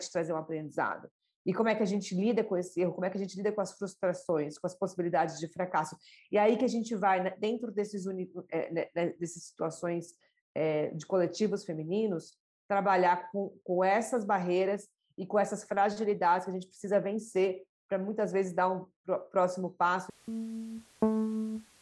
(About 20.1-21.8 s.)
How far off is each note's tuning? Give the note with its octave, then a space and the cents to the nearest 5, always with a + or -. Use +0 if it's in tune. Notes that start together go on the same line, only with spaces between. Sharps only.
A3 +35
A3 -10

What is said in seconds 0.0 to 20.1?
te trazer um aprendizado. E como é que a gente lida com esse erro? Como é que a gente lida com as frustrações, com as possibilidades de fracasso? E aí que a gente vai, né, dentro desses, é, né, né, dessas situações é, de coletivos femininos, trabalhar com, com essas barreiras e com essas fragilidades que a gente precisa vencer para muitas vezes dar um próximo passo